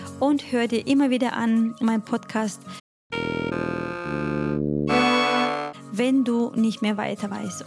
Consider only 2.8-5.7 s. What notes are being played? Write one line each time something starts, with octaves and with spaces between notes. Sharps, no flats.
E1 A#4
F3
D2
D3 B3 C#6 E7